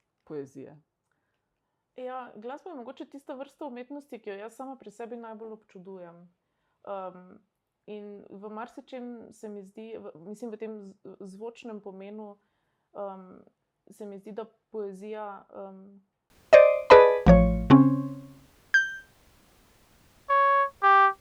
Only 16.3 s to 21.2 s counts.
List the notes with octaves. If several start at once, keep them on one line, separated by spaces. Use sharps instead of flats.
C5 D5 D#5
G#4 B4 D5 D#5 A5 B5
A1 F3 C#5
C#3 C4 C#4
G6
C#5
G4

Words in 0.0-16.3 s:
poezije? Ja, glasba je mogoče tista vrsta umetnosti, ki jo jaz sama pri sebi najbolj občudujem. Um, in v marsičem se mi zdi, v, mislim, v tem zvočnem pomenu, um, se mi zdi, da poezija um,